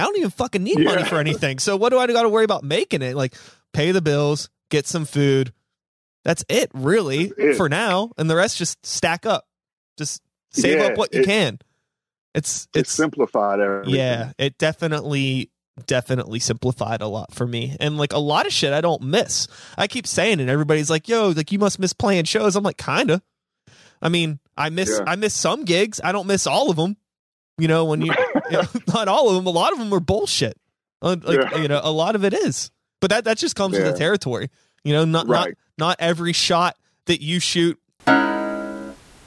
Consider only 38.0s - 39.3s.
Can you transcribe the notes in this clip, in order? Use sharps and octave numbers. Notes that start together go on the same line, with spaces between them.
G#3 C#4 D#4 E4 A#4 F#5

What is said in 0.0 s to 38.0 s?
I don't even fucking need money for anything. So what do I got to worry about making it? Like, pay the bills, get some food. That's it, really, That's it. for now. And the rest just stack up. Just save Yeah, up what you it- can. It's It it's simplified everything. yeah, it definitely definitely simplified a lot for me. And like a lot of shit I don't miss. I keep saying it, and everybody's like, "Yo, like you must miss playing shows." I'm like, "Kinda." I mean, I miss Yeah. I miss some gigs. I don't miss all of them. You know, when you, you know, not all of them, a lot of them are bullshit. Uh, Like Yeah. you know, a lot of it is. But that that just comes with the territory. You know, not not Right. not every shot that you shoot